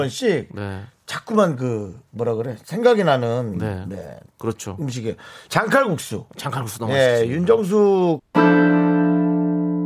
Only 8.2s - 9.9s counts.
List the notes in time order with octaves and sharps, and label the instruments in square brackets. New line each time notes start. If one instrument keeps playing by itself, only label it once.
[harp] F3 D4 E4 A4 E6 G6